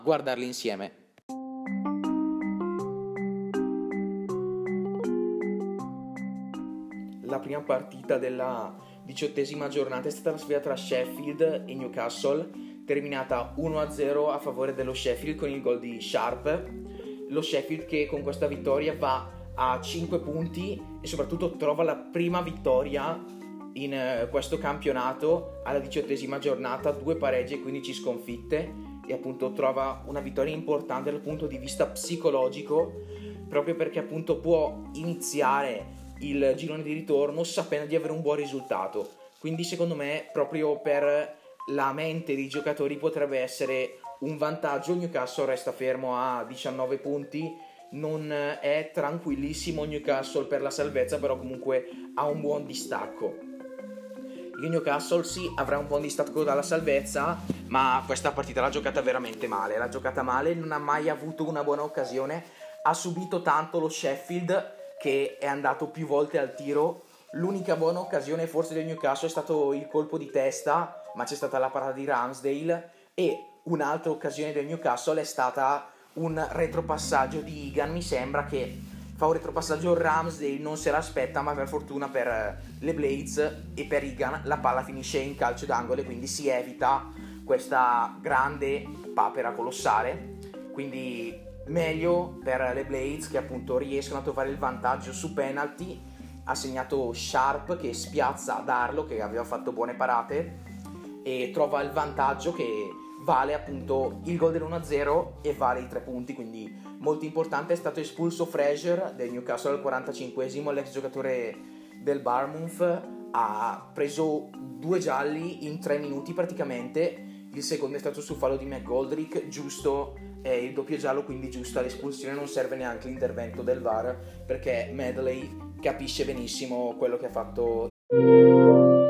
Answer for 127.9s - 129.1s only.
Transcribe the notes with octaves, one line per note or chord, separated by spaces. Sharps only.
C3 F3 A#4
D5